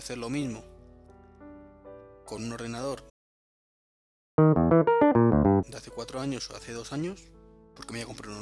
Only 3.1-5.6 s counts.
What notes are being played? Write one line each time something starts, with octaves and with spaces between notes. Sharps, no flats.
D#3
E2
E3
A#4
D4
A#2
D2
G2